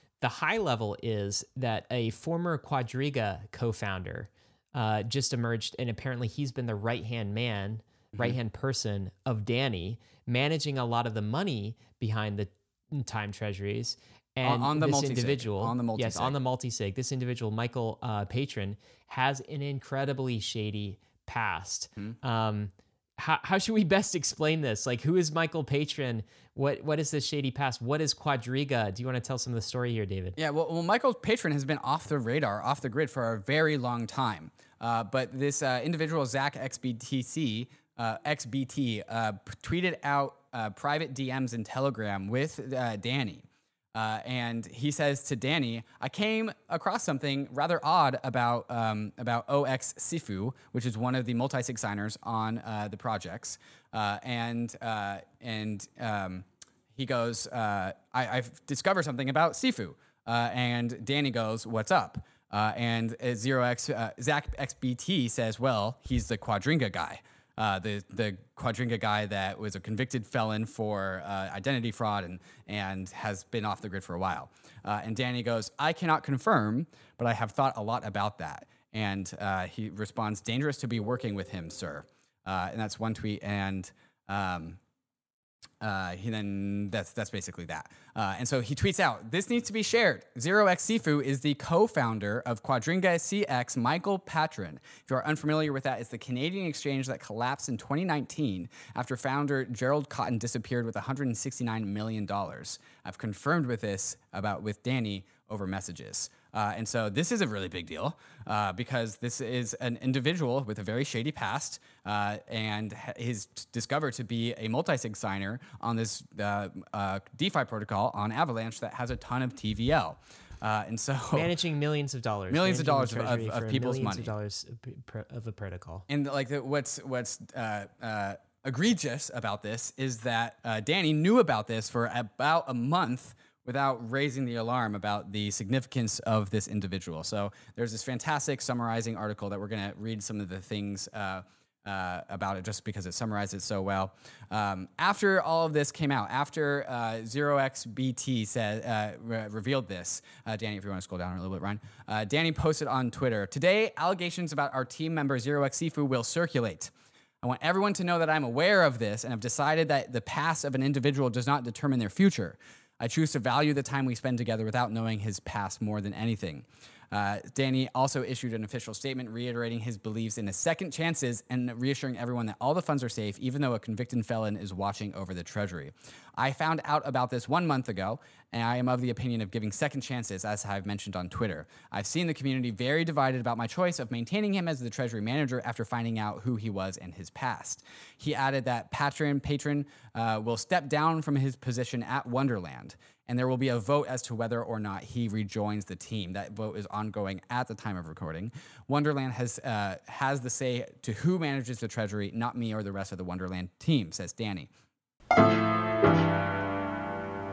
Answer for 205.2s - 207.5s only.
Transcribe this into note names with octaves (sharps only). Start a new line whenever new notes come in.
F5
A2 F3 A3 E5
G2 E3 G3